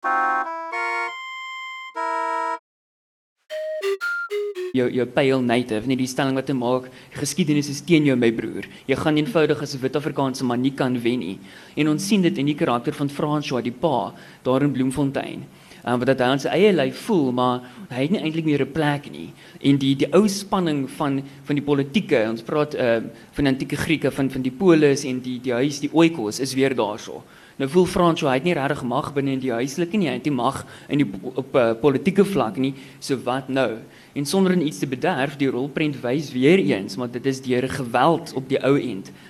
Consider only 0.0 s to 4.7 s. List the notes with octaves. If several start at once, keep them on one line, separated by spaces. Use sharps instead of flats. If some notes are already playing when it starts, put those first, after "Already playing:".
C4 D#4 F4 F#4
E4
F4 A#4 C#6
C6
E4 A#4
D#5
G4
F6
G#4
F#4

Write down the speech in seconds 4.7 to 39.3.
jou jou pale native, nie die stelling wat hy maak geskiedenis is teen jou my broer. Jy gaan eenvoudig as 'n wit Afrikaanse man nie kan wen nie. En ons sien dit in die karakter van François die pa daar in Bloemfontein. Um, wat dat hy aan sy eie lyf voel, maar hy het nie eintlik meer 'n plek nie. En die die ou spanning van van die politieke, ons praat uh, van antieke Grieke van van die polis en die die huis die oikos is weer daarso. Nou voel Frans hy het nie regtig mag binne in die huislike nie, hy het nie mag in die op 'n uh, politieke vlak nie. So wat nou? En sonder en iets te bederf, die rolprent wys weer eens, maar dit is deur geweld op die ou end